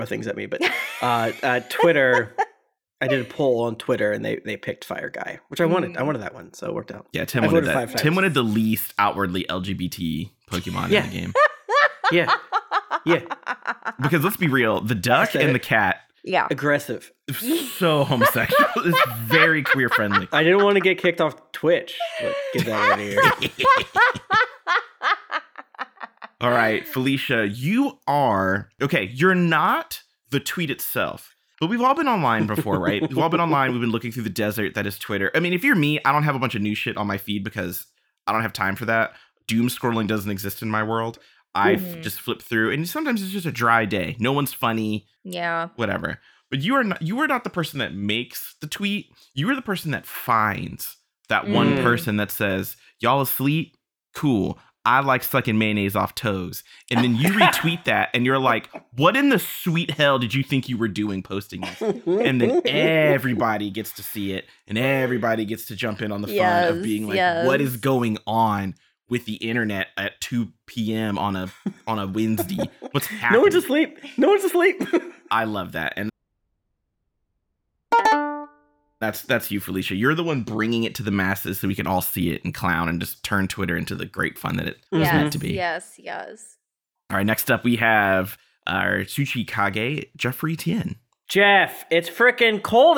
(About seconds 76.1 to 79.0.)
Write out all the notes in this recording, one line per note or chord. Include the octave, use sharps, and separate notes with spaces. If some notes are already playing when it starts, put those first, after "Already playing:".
A#4
G3
A4
D4